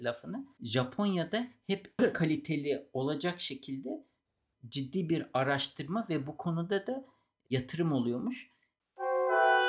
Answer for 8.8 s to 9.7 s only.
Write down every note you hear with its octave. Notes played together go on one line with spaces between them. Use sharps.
F#4 C5 G5
F#4 A4 B4 E5 G5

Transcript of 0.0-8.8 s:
lafını. Japonya'da hep kaliteli olacak şekilde ciddi bir araştırma ve bu konuda da yatırım oluyormuş.